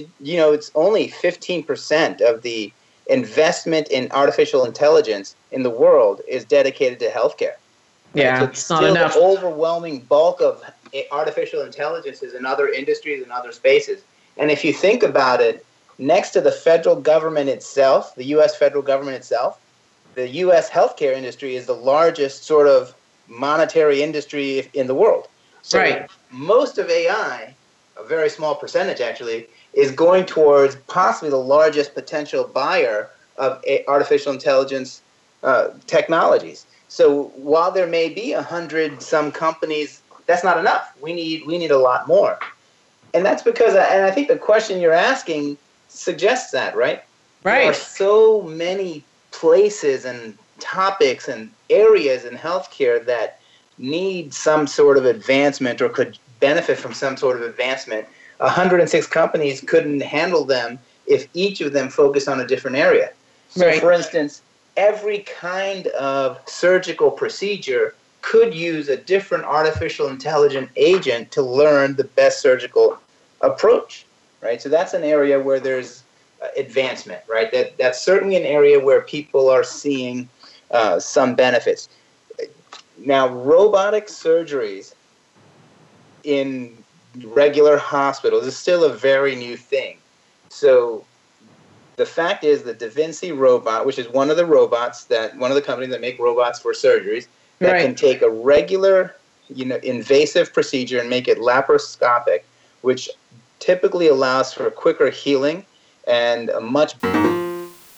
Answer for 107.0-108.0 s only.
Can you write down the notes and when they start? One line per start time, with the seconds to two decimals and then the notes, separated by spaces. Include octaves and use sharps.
107.03 F#2
107.14 G#2
107.24 F3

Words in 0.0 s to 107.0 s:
you know it's only 15% of the investment in artificial intelligence in the world is dedicated to healthcare. Yeah, so it's not enough. The overwhelming bulk of artificial intelligence is in other industries and other spaces. And if you think about it, next to the federal government itself, the U.S. federal government itself, the U.S. healthcare industry is the largest sort of monetary industry in the world. So right. most of AI, a very small percentage actually, is going towards possibly the largest potential buyer of artificial intelligence uh, technologies. So while there may be a hundred some companies, that's not enough. We need we need a lot more, and that's because and I think the question you're asking suggests that right. Right. There are so many places and topics and areas in healthcare that need some sort of advancement or could benefit from some sort of advancement 106 companies couldn't handle them if each of them focused on a different area. So, right. for instance, every kind of surgical procedure could use a different artificial intelligent agent to learn the best surgical approach, right? So that's an area where there's uh, advancement, right? That that's certainly an area where people are seeing uh, some benefits. Now, robotic surgeries in regular hospitals is still a very new thing. So the fact is that Da Vinci robot, which is one of the robots that one of the companies that make robots for surgeries, that right. can take a regular, you know, invasive procedure and make it laparoscopic, which typically allows for quicker healing and a much